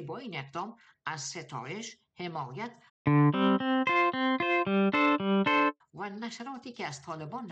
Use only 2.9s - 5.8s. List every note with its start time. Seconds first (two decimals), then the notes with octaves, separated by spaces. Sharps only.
3.07 D3
3.34 G3 C4
3.60 C4
3.87 F4 C5
4.13 C4
4.40 F4 C5
4.67 G3
4.93 D4 A4 C5
5.20 G3
5.46 D4 A4 C5